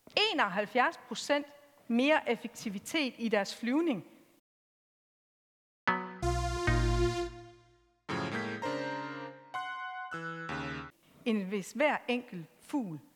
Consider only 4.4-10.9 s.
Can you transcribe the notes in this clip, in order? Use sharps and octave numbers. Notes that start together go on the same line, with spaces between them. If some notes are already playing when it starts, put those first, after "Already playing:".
F#3 B3
B1 F4
G#1 A#2 D#4
F#2 A2 C#3 F3
A2 G#3 A#3 G6 B6
C#3 D4 A#4 C5 A#5
F#5 C6 F#6
E3 E6 F#6
D#2 C#3